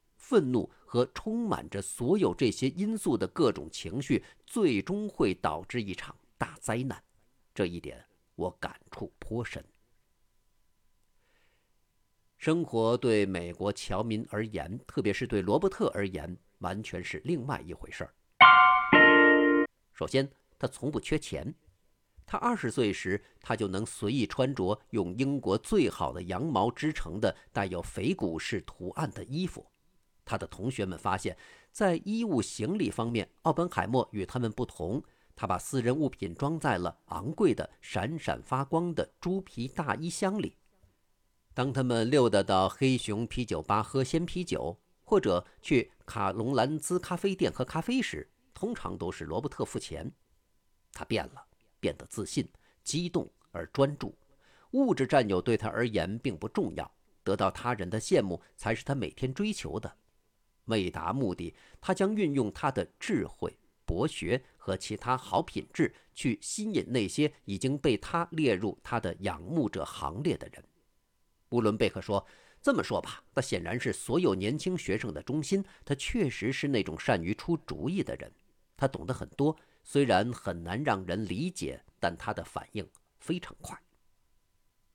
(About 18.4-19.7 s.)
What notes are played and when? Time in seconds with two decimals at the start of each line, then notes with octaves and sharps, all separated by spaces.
18.41 F#5 C6 D6 F6
18.93 D4 F4 A4 A#4 D#5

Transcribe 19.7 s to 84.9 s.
首先，他从不缺钱。他二十岁时，他就能随意穿着用英国最好的羊毛织成的带有腓骨式图案的衣服。他的同学们发现，在衣物行李方面，奥本海默与他们不同。他把私人物品装在了昂贵的、闪闪发光的猪皮大衣箱里。当他们溜达到黑熊啤酒吧喝鲜啤酒，或者去卡隆兰兹咖啡店喝咖啡时，通常都是罗伯特付钱。他变了，变得自信、激动而专注。物质占有对他而言并不重要，得到他人的羡慕才是他每天追求的。为达目的，他将运用他的智慧、博学和其他好品质去吸引那些已经被他列入他的仰慕者行列的人。乌伦贝克说：“这么说吧，他显然是所有年轻学生的中心。他确实是那种善于出主意的人。他懂得很多，虽然很难让人理解，但他的反应非常快。”